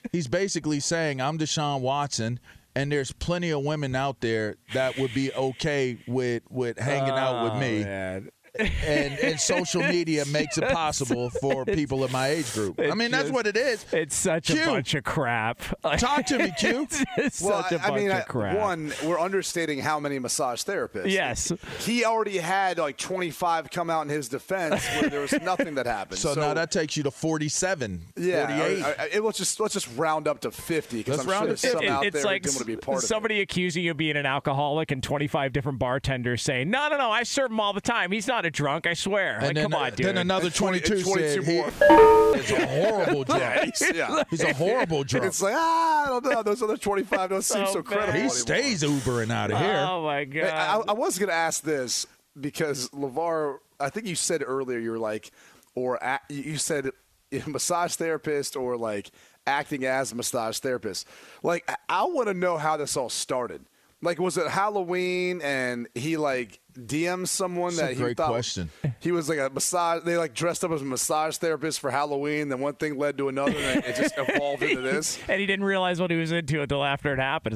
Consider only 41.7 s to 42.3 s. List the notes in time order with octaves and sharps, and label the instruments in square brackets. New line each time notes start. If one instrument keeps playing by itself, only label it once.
[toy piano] D5
E4
A4